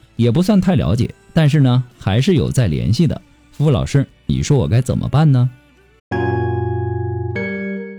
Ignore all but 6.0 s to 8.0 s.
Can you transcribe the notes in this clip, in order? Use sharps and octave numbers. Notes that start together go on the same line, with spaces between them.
F#2 A#2 F4 F#4 G#5 G#6
G3 A#4 G#6 C#7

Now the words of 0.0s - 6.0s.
也不算太了解，但是呢还是有在联系的。夫妇老师，你说我该怎么办呢？